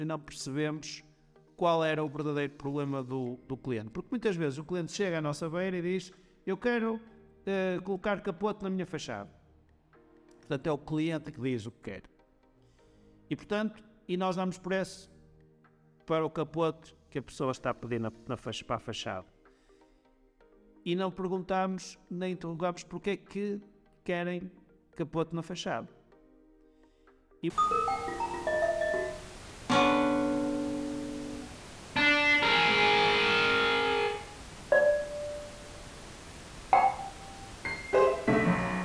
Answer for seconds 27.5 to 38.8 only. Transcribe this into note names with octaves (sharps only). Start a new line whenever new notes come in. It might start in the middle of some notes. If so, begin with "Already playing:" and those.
D#6
A#4
G5
F4
A#5
F4
D#5
E5
D#5
F#4
D3 B3 C#4 B4
D4
G#4 A#4
D5
G5
C7
G4 G#4 B4 C5
E5
B1 D3 A3 E5 B6
B1 F#2